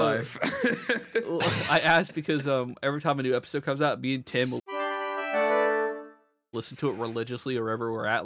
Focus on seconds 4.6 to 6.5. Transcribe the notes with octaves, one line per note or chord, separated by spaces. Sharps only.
D4 G4 G5 B5
A5 C6
G5 B5
G5 B5
E5 G5
A3 D4 A4 D5 F#5
B4 D5